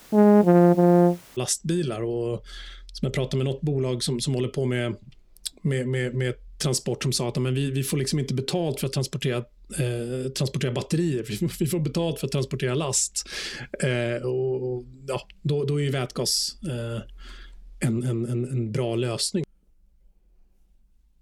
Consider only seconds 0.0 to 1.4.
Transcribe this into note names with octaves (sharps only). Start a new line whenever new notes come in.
G#3
F3
F3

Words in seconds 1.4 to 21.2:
lastbilar. Och som jag pratade med något bolag som, som håller på med, med, med, med transport som sa att men vi, vi får liksom inte betalt för att transportera, eh, transportera batterier. Vi, vi, får betalt för att transportera last. Eh, och, ja, då, då är ju vätgas eh, en, en, en, en bra lösning.